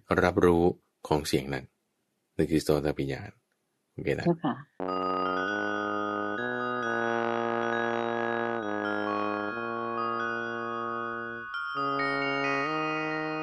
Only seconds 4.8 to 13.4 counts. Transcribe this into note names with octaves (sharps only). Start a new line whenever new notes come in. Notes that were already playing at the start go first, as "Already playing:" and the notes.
Already playing: F#2
D#6
D#6
D#6
F6
F#6
G#2 F#6
B2 G#6
D#6
A#2 F#6
F#6
G#6
G#2 F#6
F6
C#6
A#2
D#6
F#6
F6
C#3 D#6
A#6 C#7
C#7 F7
B6 D#7
D#3 A#6 C#7
A#6 C#7
A#6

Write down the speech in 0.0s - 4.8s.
รับรู้ของเสียงนั้นนั่นคือโสตวิญญาณโอเคนะ